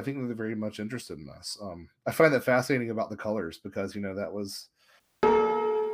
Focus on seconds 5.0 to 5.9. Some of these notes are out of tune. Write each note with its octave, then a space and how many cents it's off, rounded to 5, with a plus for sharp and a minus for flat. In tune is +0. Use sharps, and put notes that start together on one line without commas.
A#3 +0 A4 -35